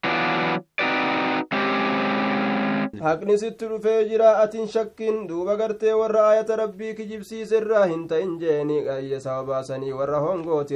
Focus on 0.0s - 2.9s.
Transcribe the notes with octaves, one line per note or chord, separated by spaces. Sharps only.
E3 F#3 B3 D4 F4
C4 D#4 F#4 B4 D5
G#3 C4 C#4 G4 C5